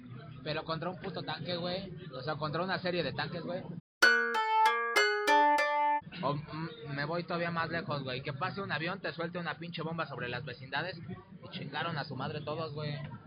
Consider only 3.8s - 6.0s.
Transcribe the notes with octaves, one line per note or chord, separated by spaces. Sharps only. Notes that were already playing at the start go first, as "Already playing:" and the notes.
A#3 F#6
A4
A#3
G#4 F#6
D4
D4